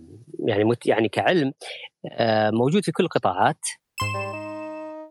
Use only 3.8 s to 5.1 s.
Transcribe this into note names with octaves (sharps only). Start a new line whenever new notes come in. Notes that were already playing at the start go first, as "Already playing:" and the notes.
G#2 C6 E7
G3
D#4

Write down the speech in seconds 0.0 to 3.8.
يعني يعني كعلم موجود في كل القطاعات